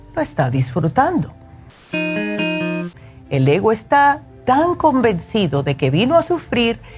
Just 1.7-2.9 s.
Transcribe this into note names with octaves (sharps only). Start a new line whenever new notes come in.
F3 D#4
G#3
F3 D#4
F3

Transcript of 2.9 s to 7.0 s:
El ego está tan convencido de que vino a sufrir